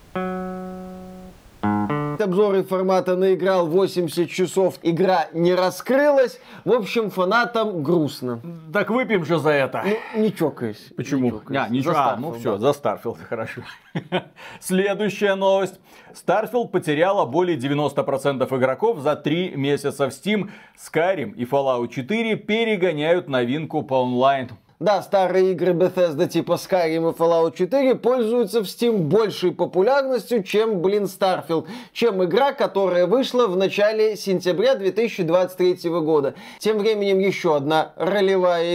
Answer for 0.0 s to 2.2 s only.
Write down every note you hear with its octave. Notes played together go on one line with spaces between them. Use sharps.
F#3
G#2
D3